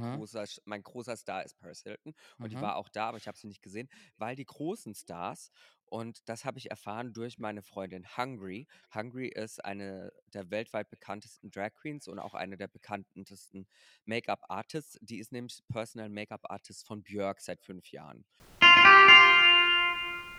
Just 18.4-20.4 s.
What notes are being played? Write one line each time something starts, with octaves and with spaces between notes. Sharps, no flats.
F4
F4
G4
F4